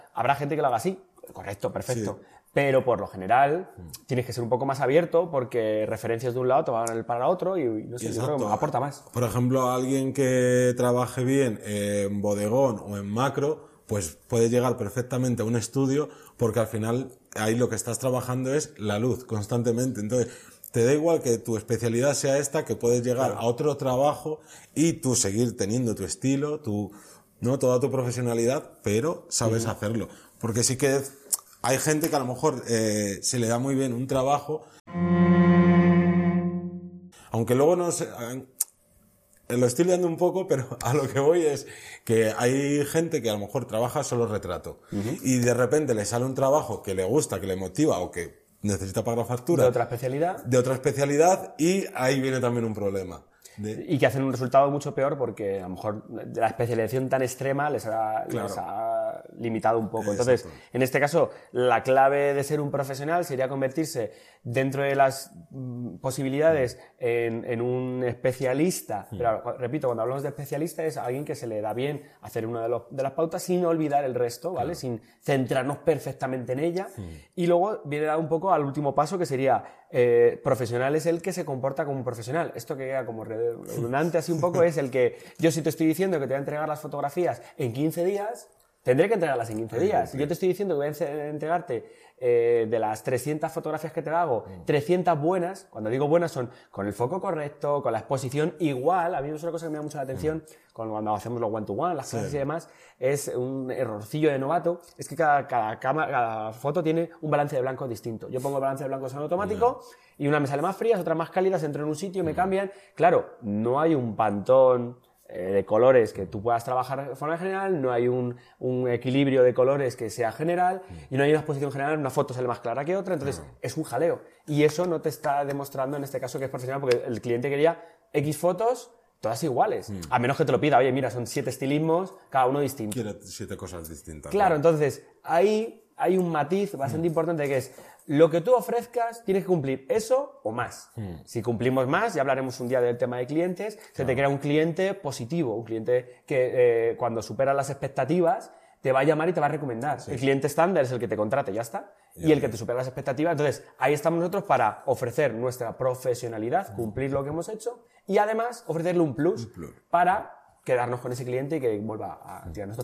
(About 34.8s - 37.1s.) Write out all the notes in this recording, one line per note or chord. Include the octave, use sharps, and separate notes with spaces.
F#2 F3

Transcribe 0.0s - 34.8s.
Habrá gente que lo haga así, correcto, perfecto. Pero por lo general tienes que ser un poco más abierto porque referencias de un lado te van para otro y no sé, yo creo que aporta más. Por ejemplo, alguien que trabaje bien en bodegón o en macro, pues puede llegar perfectamente a un estudio porque al final ahí lo que estás trabajando es la luz constantemente. Entonces, te da igual que tu especialidad sea esta, que puedes llegar a otro trabajo y tú seguir teniendo tu estilo, tu, no toda tu profesionalidad, pero sabes hacerlo. Porque sí que hay gente que a lo mejor eh, se le da muy bien un trabajo,